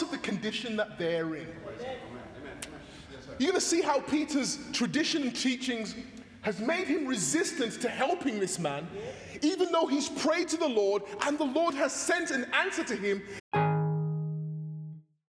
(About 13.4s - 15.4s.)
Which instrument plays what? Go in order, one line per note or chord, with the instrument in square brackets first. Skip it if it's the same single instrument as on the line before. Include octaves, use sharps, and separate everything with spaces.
[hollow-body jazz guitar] D#3 G#4 G#5